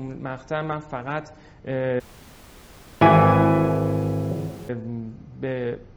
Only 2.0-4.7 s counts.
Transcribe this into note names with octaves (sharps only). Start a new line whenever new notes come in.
G#1 E3 E4 G#5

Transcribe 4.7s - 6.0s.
به